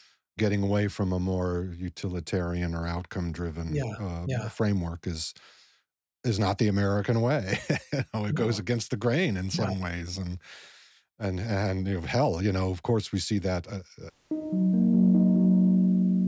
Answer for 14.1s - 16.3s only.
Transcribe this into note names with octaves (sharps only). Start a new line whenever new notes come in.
D#4
F#3
A#3
F#3
D#4
F#3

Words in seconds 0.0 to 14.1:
getting away from a more utilitarian or outcome driven yeah. uh, yeah. framework is is not the American way. you know, it no. goes against the grain in some yeah. ways, and and and you know, hell, you know, of course, we see that uh,